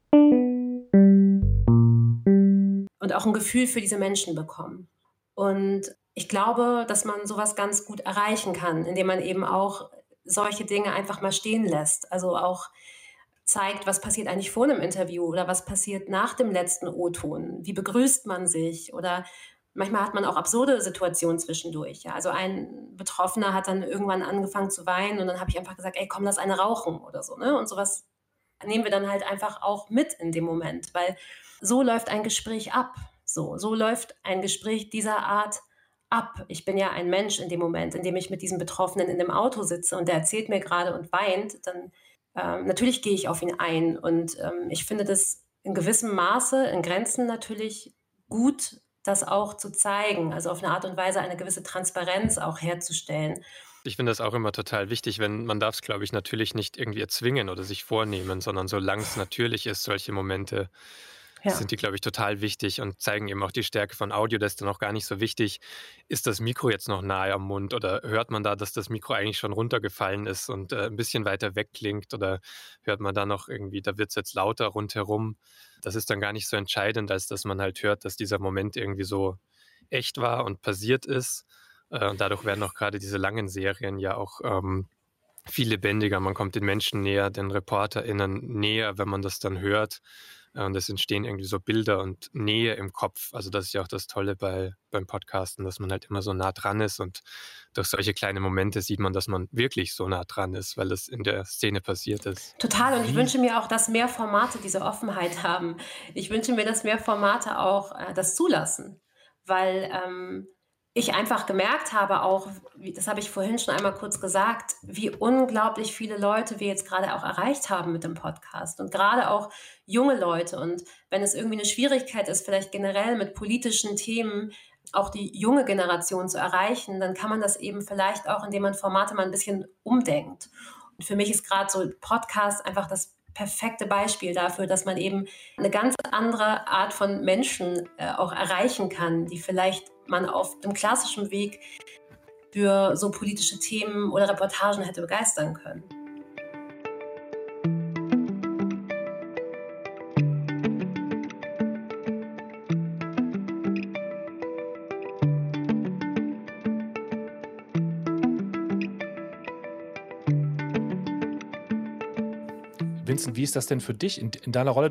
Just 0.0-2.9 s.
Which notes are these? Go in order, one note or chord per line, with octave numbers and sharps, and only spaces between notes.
D4
B3
G3
G1
A#2
G3